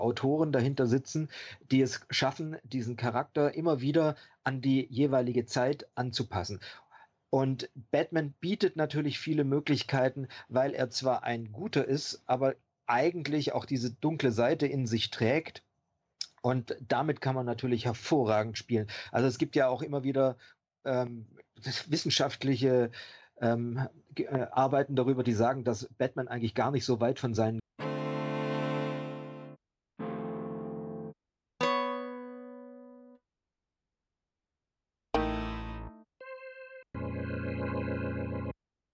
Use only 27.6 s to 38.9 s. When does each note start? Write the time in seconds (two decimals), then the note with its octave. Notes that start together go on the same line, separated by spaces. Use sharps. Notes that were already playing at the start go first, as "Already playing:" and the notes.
27.78 D3 A3 C4 F4
29.99 F2 D#3 A3 C4 F4
31.61 B3 C#5
35.14 A1 D#3 A3 D#4 E4
36.21 C5
36.94 F2 A#2 G#3 C#4 B4 C5